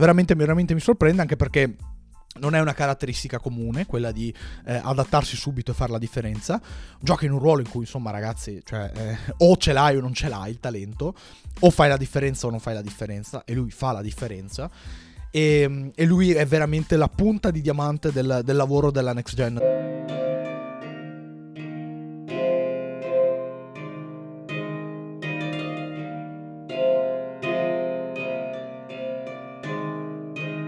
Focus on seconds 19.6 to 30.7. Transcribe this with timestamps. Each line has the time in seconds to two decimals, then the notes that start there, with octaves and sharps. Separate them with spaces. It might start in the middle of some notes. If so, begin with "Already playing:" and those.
Already playing: C3 D#3 A#3 A#4
20.08 C3 D#3 A#3 D5
20.45 D5
20.81 D#3 A#3 A#4
21.56 D#3 A#3
22.28 C3 F3 G#3
23.02 C3 F3 G#3 C5
23.75 D#3 G#3 D5
24.49 D#3 G#3 D#5
25.22 D#3 G3 A#3 D#5
25.41 D5
25.53 F5
25.59 D#5
25.77 F5
25.96 D#3 G3 A#3
26.69 C3 F3 G#3 F5
27.42 C3 F3 G#3 D#5
28.16 C3 G3 A#3 D#5
28.53 D5
28.89 C3 G3 A#3 F5
29.27 D5
29.63 D#3 G#3 D5
30.36 D#3 G#3 D#5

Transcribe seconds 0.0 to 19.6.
Veramente, veramente mi sorprende anche perché non è una caratteristica comune quella di eh, adattarsi subito e fare la differenza. Gioca in un ruolo in cui, insomma, ragazzi, cioè, eh, o ce l'hai o non ce l'hai il talento, o fai la differenza o non fai la differenza, e lui fa la differenza. E, e, lui è veramente la punta di diamante del, del lavoro della next gen